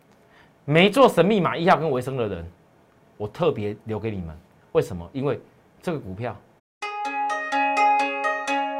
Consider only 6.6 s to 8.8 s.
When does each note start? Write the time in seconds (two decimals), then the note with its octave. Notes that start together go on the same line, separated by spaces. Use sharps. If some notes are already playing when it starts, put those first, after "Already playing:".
6.82 G#4
7.05 C#4
7.30 D#5
7.52 C#4
7.77 G#4
7.99 C#4
8.24 D#5
8.48 C#4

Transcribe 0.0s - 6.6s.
没做神秘码一号跟维生的人，我特别留给你们。为什么？因为这个股票